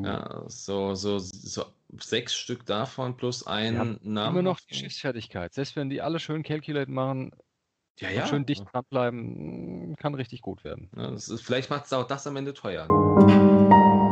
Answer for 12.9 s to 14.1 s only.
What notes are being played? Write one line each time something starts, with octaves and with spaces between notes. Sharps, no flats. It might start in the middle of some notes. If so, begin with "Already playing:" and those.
Already playing: G2 D#3 G#3 C6
G#2 G3
A#5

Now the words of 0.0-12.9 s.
Ja, so, so, so sechs Stück davon plus ein Namen. Immer noch die Schiffsfertigkeit. Selbst wenn die alle schön Calculate machen, ja, ja. schön dicht dranbleiben, kann richtig gut werden. Ja, ist, vielleicht macht es auch das am Ende teuer.